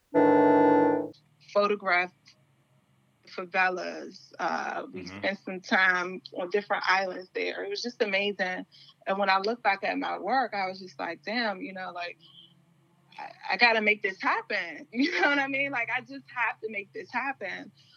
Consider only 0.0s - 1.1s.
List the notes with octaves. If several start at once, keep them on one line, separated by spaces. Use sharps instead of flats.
A2 D#3 E3 D4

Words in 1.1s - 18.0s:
photographed favelas. Uh, we mm-hmm. spent some time on different islands there. It was just amazing. And when I look back at my work, I was just like, damn, you know, like I, I got to make this happen. You know what I mean? Like I just have to make this happen